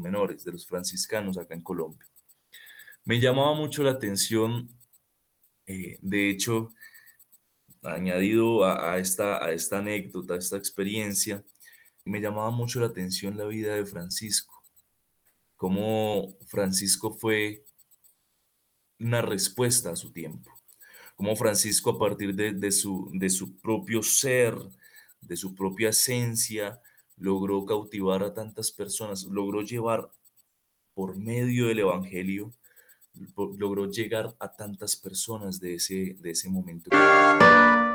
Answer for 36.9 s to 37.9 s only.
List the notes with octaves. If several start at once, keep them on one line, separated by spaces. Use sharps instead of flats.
D#3 D4 G4 C#5 F5
A#3 B4 D5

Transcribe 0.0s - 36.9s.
menores, de los franciscanos acá en Colombia. Me llamaba mucho la atención, eh, de hecho, añadido a, esta, a esta anécdota, a esta experiencia, me llamaba mucho la atención la vida de Francisco, cómo Francisco fue una respuesta a su tiempo como Francisco a partir de, su, de su propio ser, de su propia esencia, logró cautivar a tantas personas, logró llevar por medio del Evangelio, logró llegar a tantas personas de ese, de ese momento